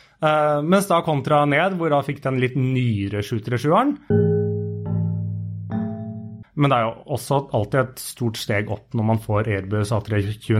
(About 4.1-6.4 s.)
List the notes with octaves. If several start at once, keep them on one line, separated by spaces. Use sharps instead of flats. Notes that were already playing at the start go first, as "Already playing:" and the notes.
Already playing: G#2 E3 A3 G#4
G#2 E3 A3
A#2 F#3 A3